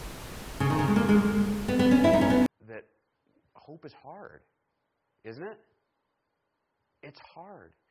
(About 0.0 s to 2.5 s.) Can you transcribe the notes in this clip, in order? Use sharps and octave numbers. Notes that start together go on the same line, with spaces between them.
C#3
D#3
C#3
G#3
A#3
G#3
B3
B3
C#4
E4
D#4
C#4
B3